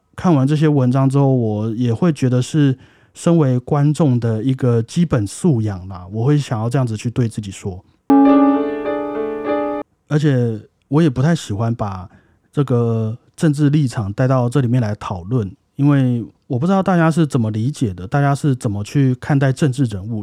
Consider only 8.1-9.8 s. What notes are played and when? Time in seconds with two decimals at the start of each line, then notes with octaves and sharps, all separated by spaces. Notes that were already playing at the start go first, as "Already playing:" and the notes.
Already playing: A3 C#4
8.25 D4 G#4 D5
8.54 A3
8.85 D4 G#4 D5
9.15 A3
9.45 D4 G#4 D5